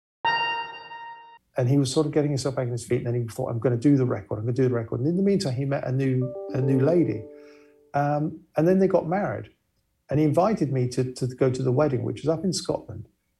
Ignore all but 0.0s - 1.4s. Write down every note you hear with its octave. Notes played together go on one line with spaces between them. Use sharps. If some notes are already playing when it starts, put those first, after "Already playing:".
A#5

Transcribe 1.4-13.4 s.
and he was sort of getting himself back on his feet. And then he thought, I'm going to do the record. I'm going to do the record. And in the meantime, he met a new a new lady, um, and then they got married. And he invited me to to go to the wedding, which was up in Scotland.